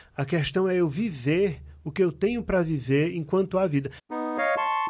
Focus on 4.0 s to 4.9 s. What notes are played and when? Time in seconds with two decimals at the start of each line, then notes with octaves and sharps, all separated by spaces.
4.11 B3 D#4
4.38 C#5 D#5 F5
4.57 A5 C6 C#6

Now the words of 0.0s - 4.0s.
A questão é eu viver o que eu tenho para viver enquanto há vida.